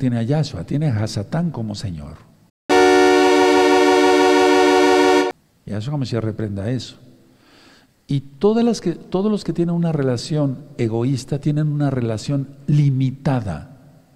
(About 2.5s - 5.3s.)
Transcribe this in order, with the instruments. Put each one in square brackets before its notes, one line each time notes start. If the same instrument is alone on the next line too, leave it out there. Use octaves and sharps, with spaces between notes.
[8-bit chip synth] D4 F#4 A#4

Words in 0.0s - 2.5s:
tiene a Yahshua, tiene a Satán como Señor.